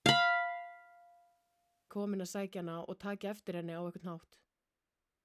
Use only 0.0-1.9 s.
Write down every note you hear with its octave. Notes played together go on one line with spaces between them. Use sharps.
F5 B5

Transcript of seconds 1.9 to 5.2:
komin að sækja hana og taki eftir henni á eitthvað nátt.